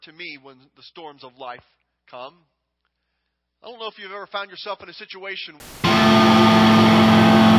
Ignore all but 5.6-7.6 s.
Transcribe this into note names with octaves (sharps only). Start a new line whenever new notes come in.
A2 F3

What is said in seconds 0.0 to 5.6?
to me when the storms of life come. I don't know if you've ever found yourself in a situation